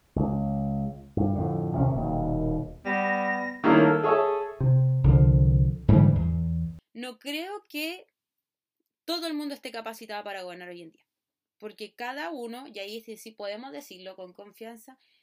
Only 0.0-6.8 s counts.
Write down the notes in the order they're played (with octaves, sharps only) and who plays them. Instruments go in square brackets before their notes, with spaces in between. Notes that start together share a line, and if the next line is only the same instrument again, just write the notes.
[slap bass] C#2
G2
F2 A2 D3
D#2 C3 C#4
D#1 D#2 B2
[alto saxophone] G3 [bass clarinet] B3 [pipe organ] A#6
[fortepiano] D#3 G3 A3 A#3 C#4 E4
A4 A#4
G#4 A4 C#5 E5 A5
[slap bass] C3
C2 D3 F3
G#2 D3 E3 G3
E2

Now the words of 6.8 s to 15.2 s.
no creo que todo el mundo esté capacitado para gobernar hoy en día. Porque cada uno, y ahí sí, podemos decirlo con confianza,